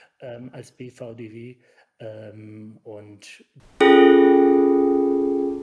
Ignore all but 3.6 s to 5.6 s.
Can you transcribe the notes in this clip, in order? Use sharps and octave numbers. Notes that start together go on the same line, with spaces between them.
C#4 F4 G#4 A4 G5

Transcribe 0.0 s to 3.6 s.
ähm, als BVDW ähm, und